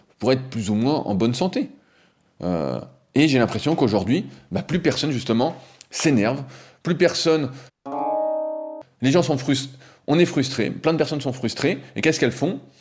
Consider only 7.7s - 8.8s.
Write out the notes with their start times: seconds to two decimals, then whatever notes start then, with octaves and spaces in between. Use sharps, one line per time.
7.86 C#3
7.92 D3
7.98 D#4